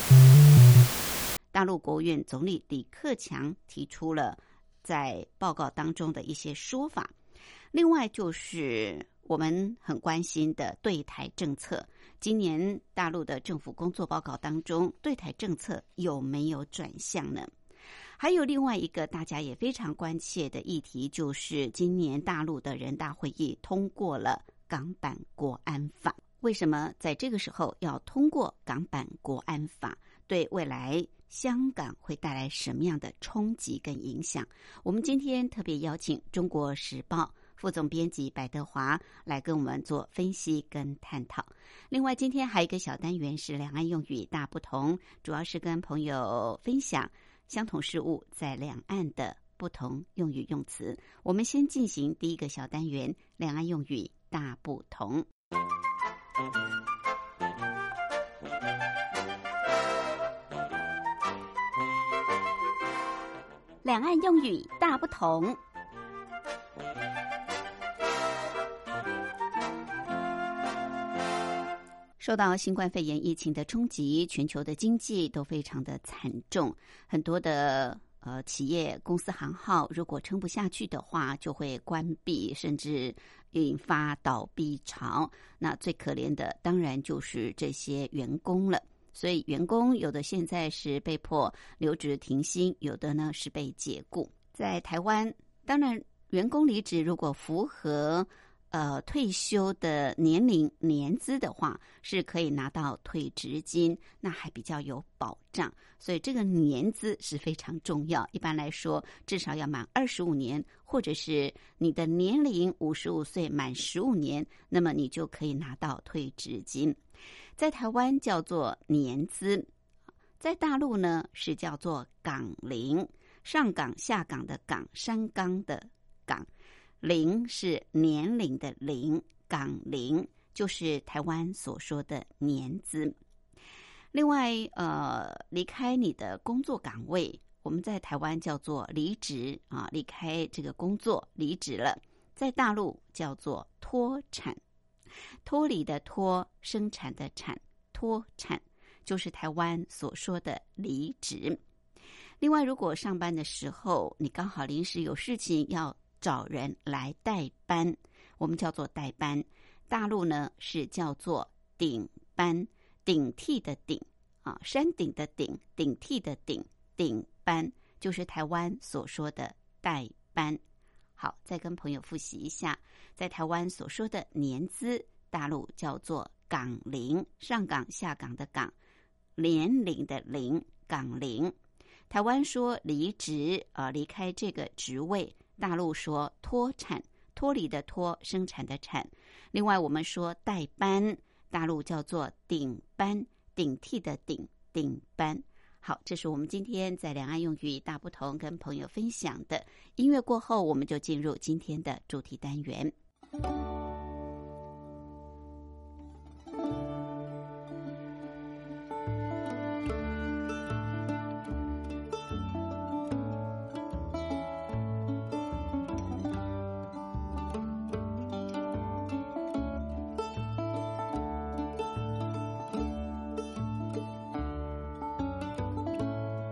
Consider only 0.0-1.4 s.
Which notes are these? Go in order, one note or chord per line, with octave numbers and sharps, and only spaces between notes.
C3
D3
B2
B2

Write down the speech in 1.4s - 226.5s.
大陆国务院总理李克强提出了。在报告当中的一些说法，另外就是我们很关心的对台政策。今年大陆的政府工作报告当中，对台政策有没有转向呢？还有另外一个大家也非常关切的议题，就是今年大陆的人大会议通过了港版国安法。为什么在这个时候要通过港版国安法？对未来？香港会带来什么样的冲击跟影响？我们今天特别邀请《中国时报》副总编辑白德华来跟我们做分析跟探讨。另外，今天还有一个小单元是两岸用语大不同，主要是跟朋友分享相同事物在两岸的不同用语用词。我们先进行第一个小单元：两岸用语大不同。两岸用语大不同。受到新冠肺炎疫情的冲击，全球的经济都非常的惨重。很多的呃企业公司行号，如果撑不下去的话，就会关闭，甚至引发倒闭潮。那最可怜的，当然就是这些员工了。所以，员工有的现在是被迫留职停薪，有的呢是被解雇。在台湾，当然，员工离职如果符合。呃，退休的年龄年资的话，是可以拿到退职金，那还比较有保障。所以这个年资是非常重要。一般来说，至少要满二十五年，或者是你的年龄五十五岁满十五年，那么你就可以拿到退职金。在台湾叫做年资，在大陆呢是叫做岗龄，上岗下岗的岗，山岗的岗。龄是年龄的龄，岗龄就是台湾所说的年资。另外，呃，离开你的工作岗位，我们在台湾叫做离职啊，离开这个工作离职了，在大陆叫做脱产，脱离的脱，生产的产，脱产就是台湾所说的离职。另外，如果上班的时候你刚好临时有事情要。找人来代班，我们叫做代班。大陆呢是叫做顶班，顶替的顶啊，山顶的顶，顶替的顶，顶班就是台湾所说的代班。好，再跟朋友复习一下，在台湾所说的年资，大陆叫做岗龄，上岗下岗的岗，年龄的龄，港龄。台湾说离职啊，离开这个职位；大陆说脱产，脱离的脱，生产的产。另外，我们说代班，大陆叫做顶班，顶替的顶，顶班。好，这是我们今天在两岸用语大不同跟朋友分享的。音乐过后，我们就进入今天的主题单元。